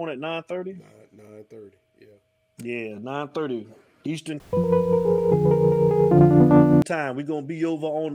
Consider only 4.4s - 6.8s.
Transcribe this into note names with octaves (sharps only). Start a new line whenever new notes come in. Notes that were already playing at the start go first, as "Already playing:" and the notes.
F#2 F3 B4
A#4
B4
A#4
G#4
A#4
F2 D3 F3 G#4
B4
A#4
A#4
G#4
F2 D3 F3 F4
F4
D4
B3
D4